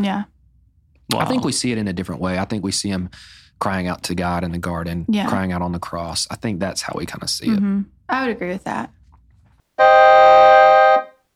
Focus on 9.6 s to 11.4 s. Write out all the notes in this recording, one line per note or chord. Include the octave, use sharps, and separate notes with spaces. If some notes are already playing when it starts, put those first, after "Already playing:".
C5 D#5 G5